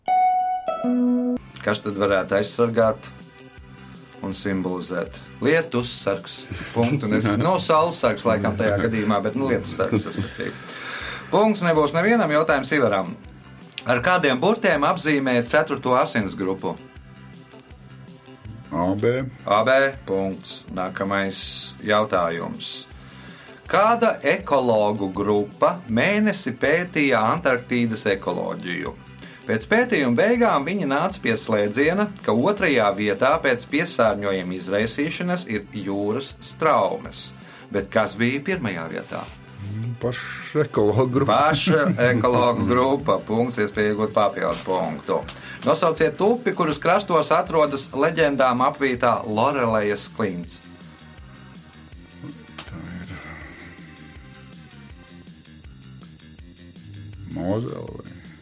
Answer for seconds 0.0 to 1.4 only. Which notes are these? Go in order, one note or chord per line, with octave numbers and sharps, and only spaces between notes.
F#5
E5
B3